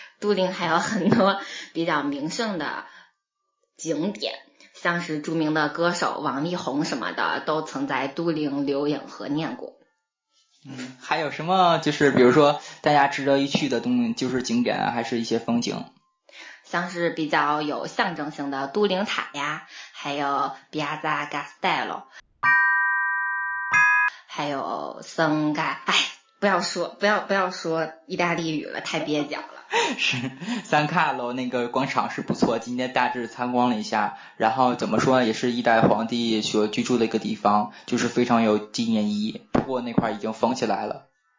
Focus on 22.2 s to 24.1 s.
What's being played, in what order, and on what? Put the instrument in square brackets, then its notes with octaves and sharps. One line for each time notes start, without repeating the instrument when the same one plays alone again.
[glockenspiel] B5 D6 G6 A#6 D7
B5 D#6 G#6 C7 D#7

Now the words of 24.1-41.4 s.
还有森嘎。哎，不要说，不要不要说意大利语了，太蹩脚了。是三卡楼那个广场是不错，今天大致参观了一下，然后怎么说呢，也是一代皇帝所居住的一个地方，就是非常有纪念意义。不过那块已经封起来了，